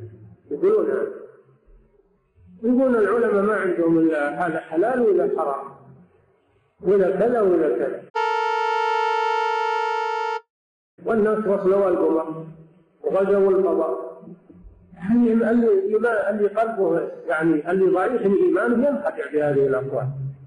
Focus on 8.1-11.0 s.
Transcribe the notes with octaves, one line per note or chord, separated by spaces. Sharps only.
A4 A#4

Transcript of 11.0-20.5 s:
والناس وصلوا القمر وغزوا الفضاء يعني اللي اللي قلبه يعني اللي ضعيف الايمان ينخدع بهذه الاقوال